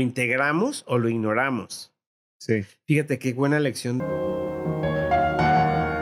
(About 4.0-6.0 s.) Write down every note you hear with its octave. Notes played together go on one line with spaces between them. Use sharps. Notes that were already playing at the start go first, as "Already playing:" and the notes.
Already playing: F#2 D#3 C5
F#3
F#3
F#3
D#3
D#2 C#5
F#3
F5
F#3
D#2 F#5
D#2
D#3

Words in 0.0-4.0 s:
integramos o lo ignoramos. Sí. Fíjate qué buena lección